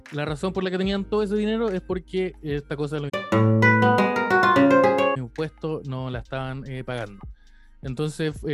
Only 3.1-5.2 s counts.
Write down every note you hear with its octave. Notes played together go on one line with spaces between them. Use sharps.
D5
A2
B4
B3
G#3
A#4
F#4
F4
C#3
C5
G#4
C#5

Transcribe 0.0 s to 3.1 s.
la razón por la que tenían todo ese dinero es porque esta cosa de los